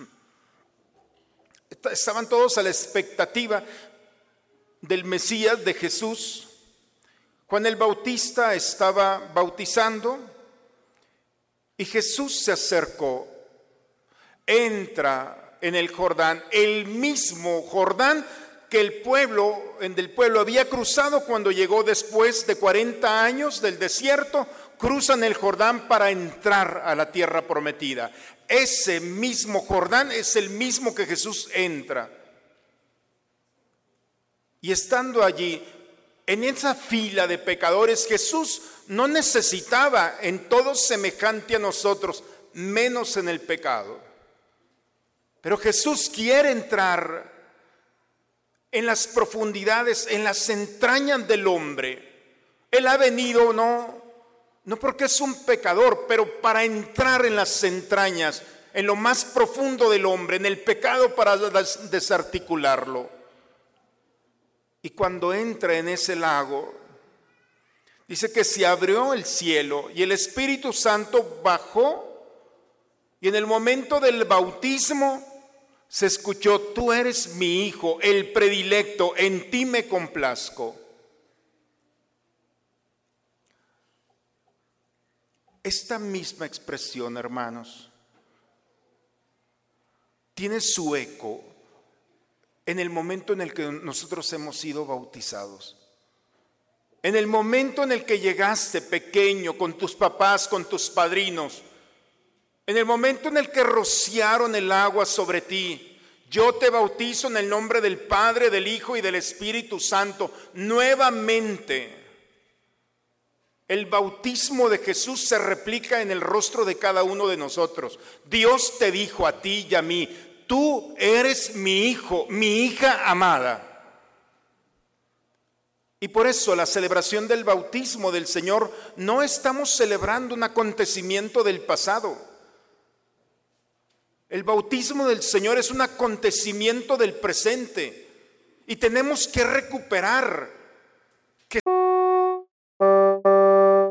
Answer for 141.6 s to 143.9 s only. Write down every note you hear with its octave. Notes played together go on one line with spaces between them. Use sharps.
F#4
G3
G3